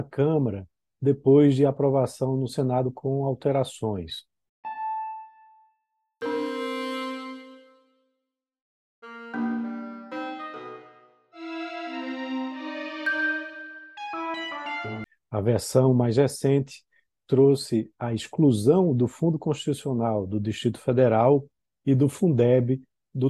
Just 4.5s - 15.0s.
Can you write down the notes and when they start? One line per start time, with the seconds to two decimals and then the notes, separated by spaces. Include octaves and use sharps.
4.65 A5
6.22 C4 D4 A#4
9.03 A#3
9.34 B2 A#3 D4
9.63 G3
10.12 C4 D#4
10.39 D#5
10.54 B2 A4
11.31 E4 F5 E6
11.84 C4 A#5
12.49 D#4 D5 D#5
13.06 G6
13.97 G#5
14.13 E4
14.34 B5
14.51 D4
14.66 F5
14.84 A2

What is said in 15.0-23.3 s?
A versão mais recente trouxe a exclusão do Fundo Constitucional do Distrito Federal e do Fundeb do